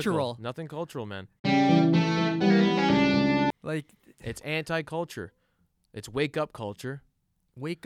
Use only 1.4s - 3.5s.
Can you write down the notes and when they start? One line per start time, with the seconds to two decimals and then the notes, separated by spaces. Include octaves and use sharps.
1.45 C#3 G3
1.69 E3
1.93 E3 A3
2.17 E3
2.41 G3 B3
2.50 A#3
2.59 B3
2.65 G3
2.77 C#4
2.89 C#2 D4
3.13 C#2